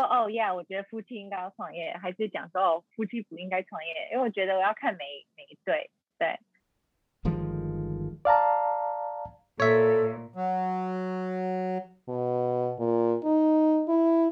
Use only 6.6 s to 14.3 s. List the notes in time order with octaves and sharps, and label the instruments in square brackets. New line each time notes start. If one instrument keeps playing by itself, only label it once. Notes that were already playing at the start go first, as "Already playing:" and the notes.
[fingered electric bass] G1 D#3 F3 G#3
[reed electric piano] D5 F5 A5 A#5
[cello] A#2 [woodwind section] A4 [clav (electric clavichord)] C#5 E5
[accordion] F#3
[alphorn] B2
A#2
D#4
E4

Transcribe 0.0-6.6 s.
哦，Yeah，我觉得夫妻应该要创业，还是讲说哦，夫妻不应该创业，因为我觉得我要看每每一对，对，